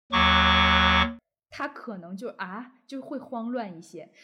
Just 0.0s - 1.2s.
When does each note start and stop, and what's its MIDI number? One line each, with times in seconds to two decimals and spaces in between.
0.12 1.02 39
0.12 1.02 54
0.12 1.02 85
0.12 1.02 86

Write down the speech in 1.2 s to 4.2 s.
他可能就啊就会慌乱一些。